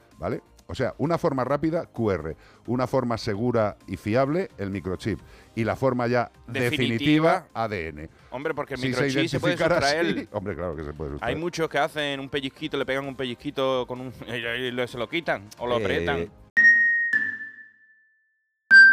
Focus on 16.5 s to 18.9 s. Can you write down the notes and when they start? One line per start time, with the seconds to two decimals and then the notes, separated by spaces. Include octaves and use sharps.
16.57 A#6
17.13 A6
18.71 G6